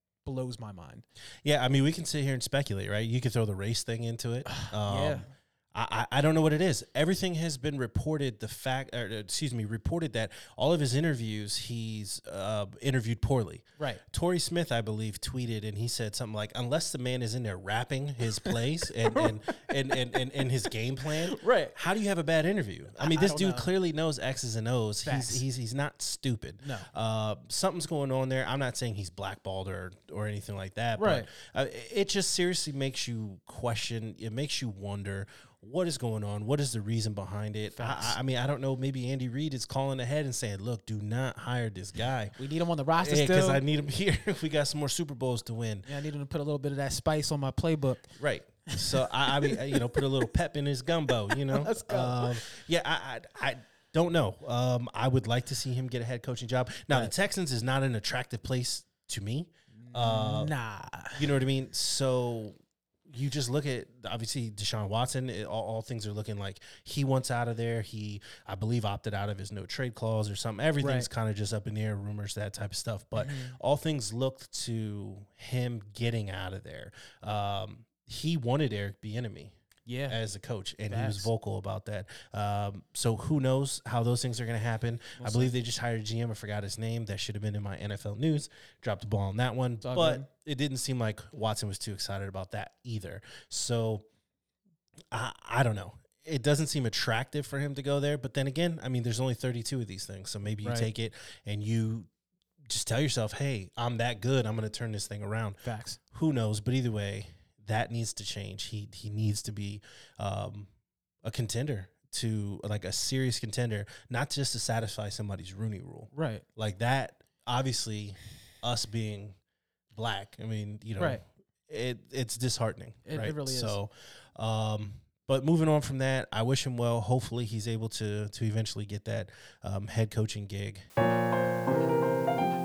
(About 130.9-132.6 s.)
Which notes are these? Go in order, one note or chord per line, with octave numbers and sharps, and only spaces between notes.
A#2 F3 C#5
C5
C3 E3 A#4 C5
A#4
C5
F5
C3 F3 G5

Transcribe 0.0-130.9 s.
Blows my mind. Yeah, I mean, we can sit here and speculate, right? You could throw the race thing into it. Um, Yeah. I, I I don't know what it is. Everything has been reported. The fact, or, excuse me, reported that all of his interviews, he's uh, interviewed poorly. Right. Torrey Smith, I believe, tweeted and he said something like, "Unless the man is in there rapping his plays and and, and, and, and and his game plan, Right. How do you have a bad interview? I mean, this don't dude know. clearly knows X's and O's. Facts. He's he's he's not stupid. No. uh, something's going on there. I'm not saying he's blackballed or or anything like that. Right. But uh, it just seriously makes you question. It makes you wonder what is going on. What is the reason behind it? I, I mean, I don't know. Maybe Andy Reid is calling ahead and saying, "Look, do not hire this guy." We need him on the roster because still. I need him here. we got some more Super Bowls to win. yeah, I need him to put a little bit of that spice on my playbook. Right. So I, I mean, you know, put a little pep in his gumbo. You know, Let's go. Um, yeah, I, I, I don't know. Um, I would like to see him get a head coaching job. Now, the Texans is not an attractive place to me. Uh, nah. you know what I mean? So you just look at obviously Deshaun Watson. It, all, all things are looking like he wants out of there. He, I believe, opted out of his no trade clause or something. Everything's Right. Mm-hmm. kind of just up in the air, rumors, that type of stuff. But all things looked to him getting out of there. Um, he wanted Eric Bieniemy Yeah. as a coach, and he was vocal about that. Um, so who knows how those things are going to happen? I believe they just hired a GM. I forgot his name. That should have been in my NFL news. Dropped the ball on that one, but good. it didn't seem like Watson was too excited about that either. So I, I don't know. It doesn't seem attractive for him to go there. But then again, I mean, there's only 32 of these things, so maybe you Right. take it and you just tell yourself, "Hey, I'm that good. I'm going to turn this thing around." Facts. who knows? But either way, that needs to change. He he needs to be um, a contender to like a serious contender, not just to satisfy somebody's Rooney Rule. Right. Like that, obviously, us being black. I mean, you know, Right. it it's disheartening. It- it right? really is. So, um, but moving on from that, I wish him well. Hopefully, he's able to to eventually get that um, head coaching gig.